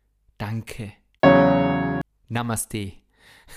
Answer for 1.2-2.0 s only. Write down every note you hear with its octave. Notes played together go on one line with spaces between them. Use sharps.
E2 C#3 F#3 C#5